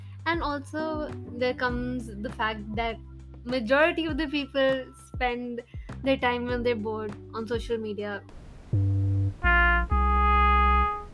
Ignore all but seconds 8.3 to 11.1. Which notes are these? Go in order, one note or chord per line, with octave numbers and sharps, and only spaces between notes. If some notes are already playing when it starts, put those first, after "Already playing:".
G2
A#1 F4
C2 G#4